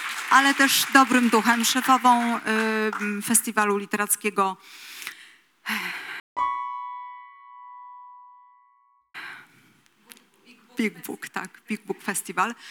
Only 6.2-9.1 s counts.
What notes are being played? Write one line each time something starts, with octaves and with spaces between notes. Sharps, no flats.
B5 C#6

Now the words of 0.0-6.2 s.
ale też dobrym duchem, szefową y, festiwalu literackiego